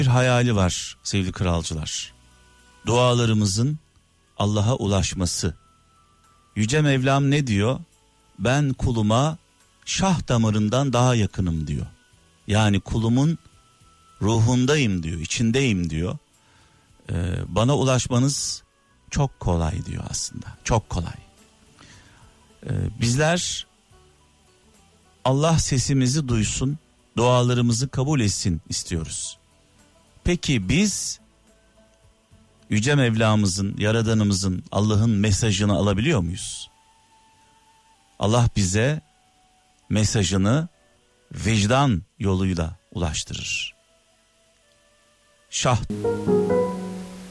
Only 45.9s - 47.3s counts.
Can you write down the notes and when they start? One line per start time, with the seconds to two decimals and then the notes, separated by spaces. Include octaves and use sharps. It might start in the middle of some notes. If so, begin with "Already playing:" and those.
Already playing: G#2
46.04 A#4
46.27 F#3 G#4
46.50 B4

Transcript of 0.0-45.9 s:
bir hayali var sevgili kralcılar. Dualarımızın Allah'a ulaşması. Yüce Mevlam ne diyor? Ben kuluma şah damarından daha yakınım diyor. Yani kulumun ruhundayım diyor, içindeyim diyor. Ee, bana ulaşmanız çok kolay diyor aslında. Çok kolay. Ee, bizler Allah sesimizi duysun, dualarımızı kabul etsin istiyoruz. Peki biz Yüce Mevlamızın, Yaradanımızın, Allah'ın mesajını alabiliyor muyuz? Allah bize mesajını vicdan yoluyla ulaştırır. Şah